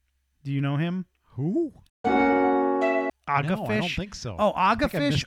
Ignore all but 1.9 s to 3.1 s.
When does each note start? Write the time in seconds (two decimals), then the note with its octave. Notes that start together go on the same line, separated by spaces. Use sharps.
2.04 A#3 C#4 F#4 F#5
2.81 E5